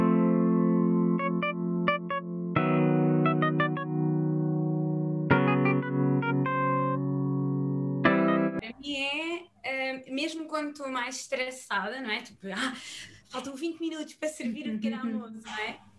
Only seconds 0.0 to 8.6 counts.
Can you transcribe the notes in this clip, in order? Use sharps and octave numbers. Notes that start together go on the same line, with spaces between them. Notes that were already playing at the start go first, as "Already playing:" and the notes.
Already playing: F3 A3 C4
C#5
D5
D5
C#5
D#3 F#3 B3 E5
E5
D#5
D5
C#5
C#3 F#3 B3 A#4
G#4
G4
B4
A#4
C5
E3 G3 C4 E4 D5
D#5